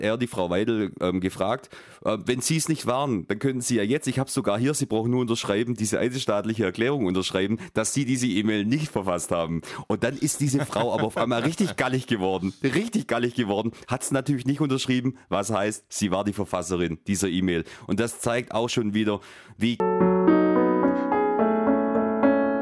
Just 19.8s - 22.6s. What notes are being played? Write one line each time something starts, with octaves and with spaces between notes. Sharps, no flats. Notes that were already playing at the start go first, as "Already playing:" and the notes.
Already playing: F#3 A4
F#3
D#4
B3
C#4
G#4
A3
C#4
A3
C#4